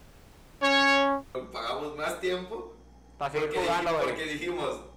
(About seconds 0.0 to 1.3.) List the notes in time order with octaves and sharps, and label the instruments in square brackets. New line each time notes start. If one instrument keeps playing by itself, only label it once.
[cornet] C#4 [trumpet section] C#5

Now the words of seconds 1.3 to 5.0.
pagamos más tiempo. Para seguir Porque, jugando, güey. porque dijimos,